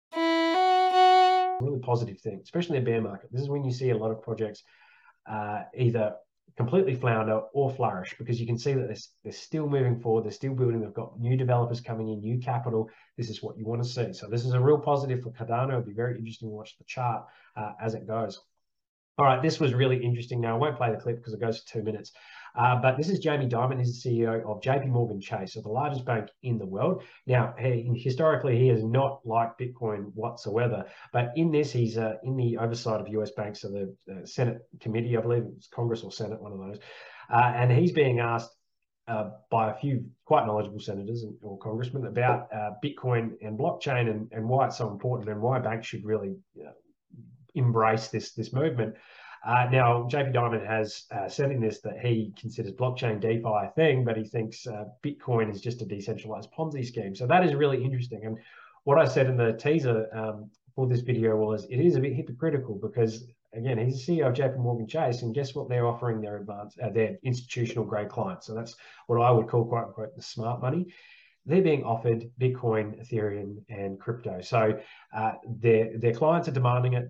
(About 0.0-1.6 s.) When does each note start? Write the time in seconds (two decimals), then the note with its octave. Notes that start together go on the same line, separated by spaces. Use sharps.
0.15 E4
0.54 F#4
0.94 F#4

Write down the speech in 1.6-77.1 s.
really positive thing, especially a bear market. This is when you see a lot of projects uh, either completely flounder or flourish because you can see that they're, they're still moving forward, they're still building, they've got new developers coming in, new capital. This is what you want to see. So this is a real positive for Cardano. It'll be very interesting to watch the chart uh, as it goes. All right, this was really interesting. Now, I won't play the clip because it goes for two minutes. Uh, but this is Jamie Dimon. He's the CEO of JP Morgan Chase, so the largest bank in the world. Now, he, historically, he has not liked Bitcoin whatsoever. But in this, he's uh, in the oversight of US banks, so the Senate committee, I believe it's Congress or Senate, one of those. Uh, and he's being asked uh, by a few quite knowledgeable senators or congressmen about uh, Bitcoin and blockchain and, and why it's so important and why banks should really embrace this this movement. Uh, now, Jamie Dimon has uh, said in this that he considers blockchain DeFi a thing, but he thinks uh, Bitcoin is just a decentralized Ponzi scheme. So that is really interesting. And what I said in the teaser um, for this video was it is a bit hypocritical because again he's the CEO of JP Morgan Chase, and guess what they're offering their advanced uh, their institutional grade clients. So that's what I would call quote unquote the smart money they're being offered Bitcoin, Ethereum, and crypto. So uh, their their clients are demanding it.